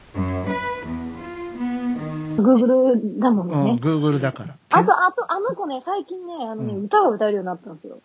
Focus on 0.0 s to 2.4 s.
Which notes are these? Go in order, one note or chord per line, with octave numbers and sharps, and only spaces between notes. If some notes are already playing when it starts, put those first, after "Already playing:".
F#2
B4
E2
F4
B3
D#3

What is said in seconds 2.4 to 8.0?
まあ、Google だもんうん、ね。Google だから。あと、あと、あの子ね、最近ね、あのね、うん歌が歌えるようになったんですよ。